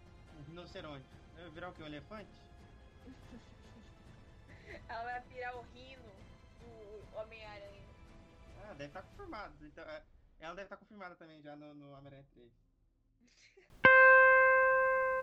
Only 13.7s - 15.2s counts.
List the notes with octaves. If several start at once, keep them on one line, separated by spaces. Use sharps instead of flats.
C5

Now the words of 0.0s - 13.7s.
um rinoceronte. Eu vou virar o quê? Um elefante? Ela vai virar o rino do Homem-Aranha. Ah, deve estar confirmado. Então, é, ela deve estar confirmada também já no, no Homem-Aranha 3.